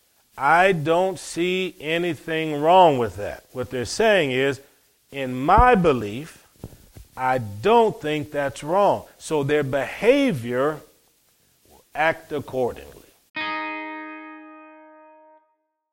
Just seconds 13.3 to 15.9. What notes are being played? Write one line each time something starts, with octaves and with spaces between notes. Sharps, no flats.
D#4 G#4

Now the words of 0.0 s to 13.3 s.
I don't see anything wrong with that, what they're saying is, in my belief, I don't think that's wrong. So their behavior will act accordingly,